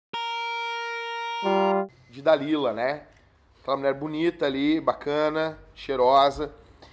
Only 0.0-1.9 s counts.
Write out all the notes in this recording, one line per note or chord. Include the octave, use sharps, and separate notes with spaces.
A#4
G3 F4